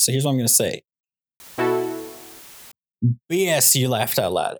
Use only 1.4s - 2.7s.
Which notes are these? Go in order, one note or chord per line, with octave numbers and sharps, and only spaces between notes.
B2 E4 F#4 A4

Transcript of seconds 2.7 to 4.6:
BS, you laughed out loud.